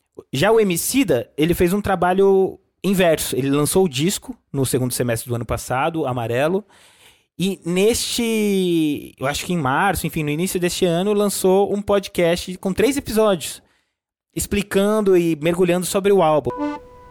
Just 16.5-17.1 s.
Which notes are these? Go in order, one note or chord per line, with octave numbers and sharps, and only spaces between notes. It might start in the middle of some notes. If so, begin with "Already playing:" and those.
Already playing: B4
D4